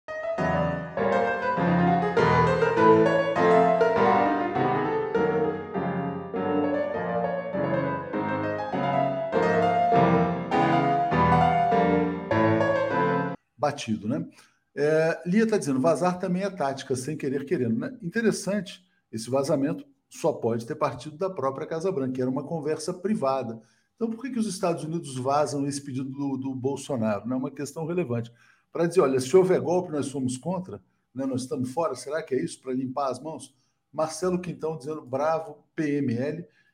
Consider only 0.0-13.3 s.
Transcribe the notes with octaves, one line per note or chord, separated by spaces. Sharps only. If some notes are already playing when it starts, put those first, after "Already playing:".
D#5
E5
E2 C#3 F#3 B3 D#5
D5
A#2 G3 A#3 C#5
C5
C5
B4
F2 C#3 F3
D#4
F4
F#4
G#4
E2 B2 G#3 A#4
B4
C5
A#4
A2 E3 A3 B4
C#5
A#2 F3 A3 C4 D#5
E5
E5
A#4
A#2 G3 B3 A#4
F#4
D4
D#4
F4
C3 D#3 G#3 B3 F#4
G4
G#4
A4
F#2 D#3 F#3 A#3 A#4
G#4
F#2 C#3 F3 G#3 G4
G2 D3 F#3 A#3
C#5
D5
D5
A#2 F3 A#3 D#5
D5
C#5
F#2 C#3 E3 G#3 D5
C#5
C5
B4
G#2 D#3 G#3 C4 C5
C5
D#5
G#5
C#3 F#3 B3 F#5
F5
E5
G#2 F3 A#3 C5
D#5
E5
F5
F2 C3 E3 G3 A#3
C#3 E3 G#3 B3 G5
F#5
F5
E2 B2 G3 B3
F#5
F5
F2 D3 G3 A#3
A2 E3 A3 C#5
C#5
C5
C#3 F3 A3 C4 B4
C5
B4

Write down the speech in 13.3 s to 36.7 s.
batido, né? É, Lia está dizendo, vazar também é tática, sem querer querendo. Né? Interessante, esse vazamento só pode ter partido da própria Casa Branca, era uma conversa privada. Então, por que, que os Estados Unidos vazam esse pedido do, do Bolsonaro? Não é uma questão relevante. Para dizer, olha, se houver golpe, nós somos contra, né? nós estamos fora, será que é isso para limpar as mãos? Marcelo Quintão dizendo, bravo, PML.